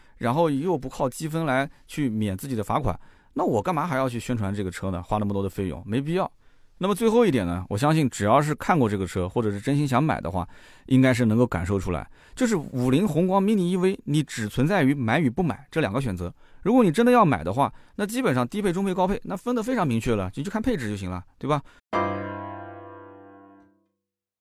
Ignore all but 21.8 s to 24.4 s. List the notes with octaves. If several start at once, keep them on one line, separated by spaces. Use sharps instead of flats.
G2 E4 F4 C5 D#5 D6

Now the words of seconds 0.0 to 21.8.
然后又不靠积分来去免自己的罚款，那我干嘛还要去宣传这个车呢？花那么多的费用，没必要。那么最后一点呢，我相信只要是看过这个车，或者是真心想买的话，应该是能够感受出来，就是五菱宏光 mini EV，你只存在于买与不买这两个选择。如果你真的要买的话，那基本上低配、中配、高配，那分得非常明确了，你就看配置就行了，对吧？